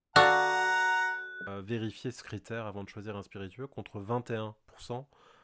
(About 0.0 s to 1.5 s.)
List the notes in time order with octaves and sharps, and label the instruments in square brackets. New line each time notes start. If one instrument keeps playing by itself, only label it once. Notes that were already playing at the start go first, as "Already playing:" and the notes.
[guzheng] F#4 [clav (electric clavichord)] A4 D5 F5 [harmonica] F#5 A#5 [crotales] F#6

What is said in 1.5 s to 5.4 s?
vérifier ce critère avant de choisir un spiritueux, contre 21%